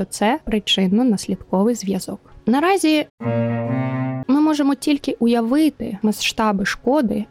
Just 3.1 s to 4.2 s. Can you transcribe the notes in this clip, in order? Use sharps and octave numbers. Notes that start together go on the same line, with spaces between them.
A#2
C3